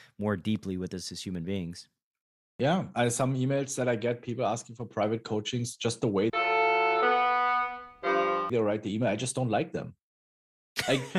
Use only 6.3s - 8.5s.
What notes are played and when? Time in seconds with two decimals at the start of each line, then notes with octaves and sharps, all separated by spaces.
6.34 F#3 F4 A4
7.03 B3
8.03 G2 F3